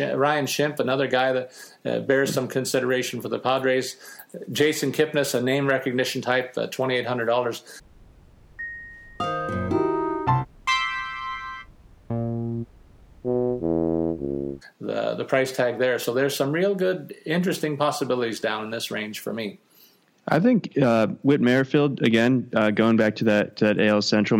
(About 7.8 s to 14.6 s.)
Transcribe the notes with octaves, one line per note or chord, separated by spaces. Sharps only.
A#6
D#3 C5 F5 D#6
F#2 A#2
D#3 D#4 E4 F#4 G4
C2 A5 C6
C6 D6 E6 G6 B6
A#2
B2
E2
C#2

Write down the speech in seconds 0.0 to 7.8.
Ryan Schimpf, another guy that uh, bears some consideration for the Padres. Jason Kipnis, a name recognition type, uh, twenty eight hundred dollars,